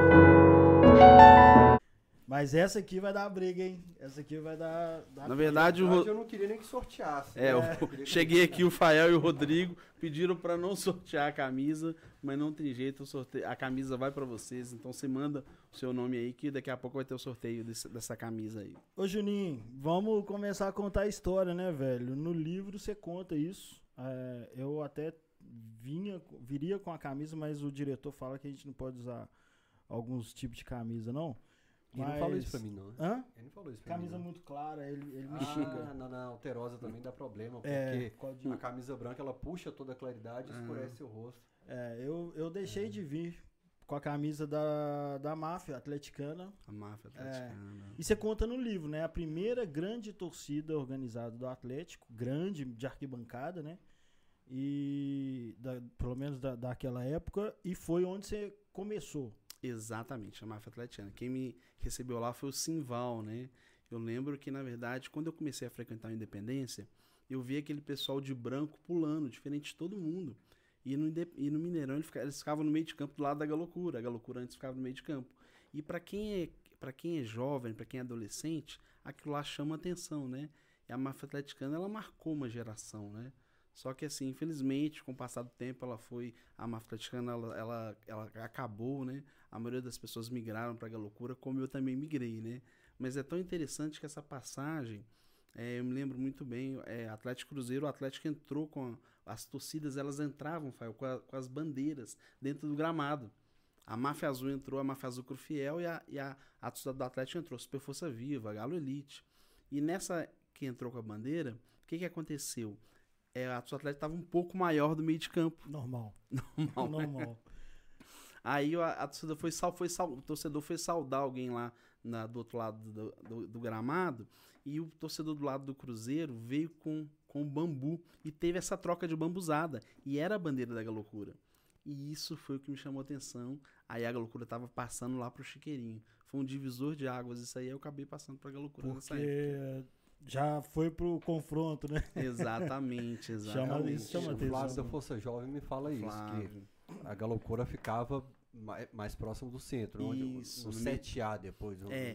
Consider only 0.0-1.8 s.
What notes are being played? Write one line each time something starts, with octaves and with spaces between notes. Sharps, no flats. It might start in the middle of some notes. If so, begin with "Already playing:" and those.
Already playing: F#2 C#3 E3 B4
F#2 C#3 E3 B4
E2 B2 A3 C#5
F#5
A5
B5
B2 A3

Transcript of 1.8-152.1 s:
Mas essa aqui vai dar briga, hein? Essa aqui vai dar. dar Na verdade, o eu não queria nem que sorteasse. É, né? eu cheguei aqui, o Fael e o Rodrigo pediram para não sortear a camisa, mas não tem jeito, o sorteio, a camisa vai para vocês. Então você manda o seu nome aí, que daqui a pouco vai ter o sorteio desse, dessa camisa aí. Ô Juninho, vamos começar a contar a história, né, velho? No livro você conta isso. É, eu até vinha, viria com a camisa, mas o diretor fala que a gente não pode usar alguns tipos de camisa, não. Ele Mas... não falou isso pra mim, não. Hã? Ele não falou isso pra camisa mim. Camisa muito clara, ele, ele me ah, xinga. Na, na alterosa também dá problema, é, porque é, a camisa branca ela puxa toda a claridade e ah. escurece o rosto. É, eu, eu deixei é. de vir com a camisa da, da máfia atleticana. A máfia atleticana. É. E você conta no livro, né? A primeira grande torcida organizada do Atlético, grande, de arquibancada, né? E da, pelo menos da, daquela época, e foi onde você começou. Exatamente, a máfia atletiana. Quem me recebeu lá foi o Simval, né? Eu lembro que, na verdade, quando eu comecei a frequentar a Independência, eu vi aquele pessoal de branco pulando, diferente de todo mundo. E no, e no Mineirão eles ficavam, eles ficavam no meio de campo do lado da Galocura. A Galocura antes ficava no meio de campo. E para quem é para quem é jovem, para quem é adolescente, aquilo lá chama atenção, né? E a máfia atleticana ela marcou uma geração, né? Só que assim, infelizmente, com o passar do tempo, ela foi a máfia atleticana, ela, ela, ela acabou, né? A maioria das pessoas migraram para a loucura, como eu também migrei, né? Mas é tão interessante que essa passagem, é, eu me lembro muito bem, é, Atlético Cruzeiro, o Atlético entrou com a, as torcidas, elas entravam, Fael, com, a, com, as bandeiras dentro do gramado. A Máfia Azul entrou, a Máfia Azul Crufiel e a, e a, a torcida do Atlético entrou, Super Força Viva, Galo Elite. E nessa que entrou com a bandeira, o que, que aconteceu? É, a torcida Atlético estava um pouco maior do meio de campo. Normal. Normal. Normal. Aí a, a torcida foi, sal, foi sal, o torcedor foi saudar alguém lá na, do outro lado do, do, do, gramado e o torcedor do lado do Cruzeiro veio com, com bambu e teve essa troca de bambuzada. E era a bandeira da Galocura. E isso foi o que me chamou a atenção. Aí a Galocura estava passando lá pro Chiqueirinho. Foi um divisor de águas isso aí, eu acabei passando pra Galocura Porque... nessa época já foi pro confronto, né? Exatamente, exatamente. Chama, isso chama o Flávio da Força Jovem me fala isso, Flávio. que a Galocura ficava mais, mais próximo do centro, Isso, onde, no 7A depois é,